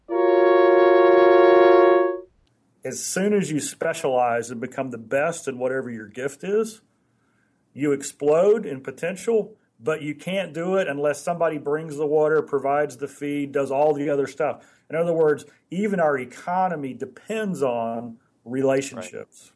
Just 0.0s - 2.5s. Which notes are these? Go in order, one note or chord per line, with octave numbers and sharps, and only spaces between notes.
F4 F#4 A#4 C#5